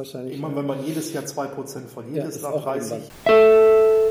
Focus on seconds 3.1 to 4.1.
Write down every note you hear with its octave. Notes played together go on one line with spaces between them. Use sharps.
A4 E5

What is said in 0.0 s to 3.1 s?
wahrscheinlich. Ich meine, wenn man jedes Jahr 2% verliert, ja, ist, ist nach 30 irgendwann.